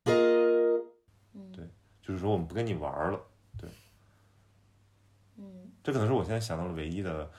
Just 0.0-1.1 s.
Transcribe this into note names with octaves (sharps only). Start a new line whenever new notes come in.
A#3 F4 G#4 A#4 D#5